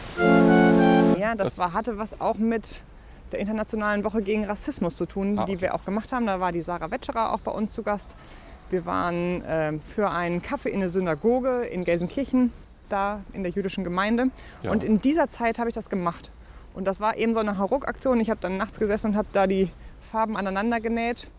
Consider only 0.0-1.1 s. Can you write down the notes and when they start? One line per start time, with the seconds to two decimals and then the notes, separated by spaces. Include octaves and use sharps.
0.17 F3 A3 C#4 F5
0.48 F#5
0.78 G5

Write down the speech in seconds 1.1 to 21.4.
Nee, ja, das, war, hatte was auch mit der Internationalen Woche gegen Rassismus zu tun, Ah, die okay. wir auch gemacht haben. Da war die Sarah Wetscherer auch bei uns zu Gast. Wir waren ähm, für einen Kaffee in der Synagoge in Gelsenkirchen, da in der jüdischen Gemeinde. Ja. Und in dieser Zeit habe ich das gemacht. Und das war eben so eine Hauruck-Aktion. Ich habe dann nachts gesessen und habe da die Farben aneinander genäht.